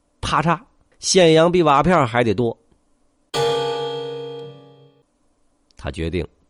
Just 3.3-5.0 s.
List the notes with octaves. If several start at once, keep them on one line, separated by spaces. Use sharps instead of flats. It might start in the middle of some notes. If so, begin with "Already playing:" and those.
C#3 D4 A#4 B4